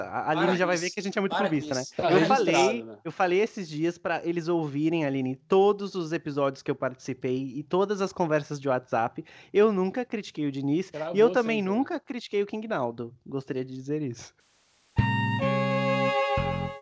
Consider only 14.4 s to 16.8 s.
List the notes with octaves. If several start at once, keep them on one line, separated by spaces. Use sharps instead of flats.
A2 C3 G3 A#5
C3 G3 C4 G#4 C#5
F1